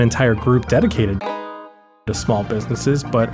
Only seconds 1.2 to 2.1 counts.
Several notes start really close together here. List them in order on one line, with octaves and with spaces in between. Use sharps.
G#3 G#4 B4 D#4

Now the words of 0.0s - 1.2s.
entire group dedicated